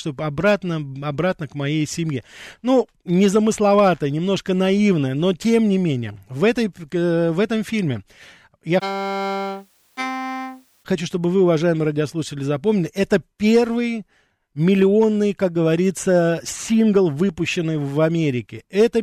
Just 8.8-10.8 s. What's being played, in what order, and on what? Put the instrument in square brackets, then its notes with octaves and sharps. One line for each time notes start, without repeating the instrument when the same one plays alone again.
[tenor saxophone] G3
C4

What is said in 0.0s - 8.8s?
что обратно, обратно к моей семье. Ну, незамысловатая, немножко наивная, но тем не менее, в, этой, э, в этом фильме я